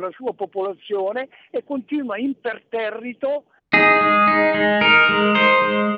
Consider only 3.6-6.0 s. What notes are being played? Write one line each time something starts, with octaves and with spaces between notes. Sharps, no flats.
D#4 G#4
G#3
D#4
G#3
D#4 A#4
G#3
D#4 C5
G#3